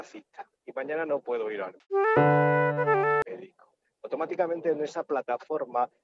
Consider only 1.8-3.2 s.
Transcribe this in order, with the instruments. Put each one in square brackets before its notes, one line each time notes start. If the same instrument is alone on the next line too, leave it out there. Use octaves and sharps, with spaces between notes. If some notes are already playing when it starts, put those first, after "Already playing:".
[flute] G4
A4
[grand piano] D3 [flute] B4
[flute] B4
A4
G4
A4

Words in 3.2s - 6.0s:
médico. Automáticamente en esa plataforma